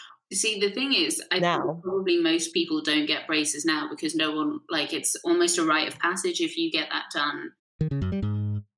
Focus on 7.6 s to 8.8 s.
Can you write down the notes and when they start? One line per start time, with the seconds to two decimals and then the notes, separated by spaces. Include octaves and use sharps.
7.81 D#3
7.91 C#3
8.02 F#2
8.12 G3
8.22 G#2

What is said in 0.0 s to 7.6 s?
See, the thing is, I Now. think probably most people don't get braces now because no one like it's almost a rite of passage if you get that done.